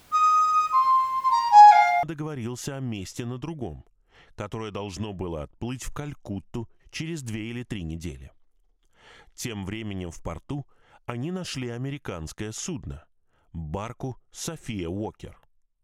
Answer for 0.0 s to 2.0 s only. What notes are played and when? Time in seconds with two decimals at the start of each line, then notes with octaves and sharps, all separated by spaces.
0.12 D#6
0.72 C6
1.22 C6
1.30 A#5
1.51 G#5
1.71 F5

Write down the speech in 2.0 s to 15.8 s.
договорился о месте на другом, которое должно было отплыть в Калькутту через две или три недели. Тем временем в порту они нашли американское судно– барку «София Уокер».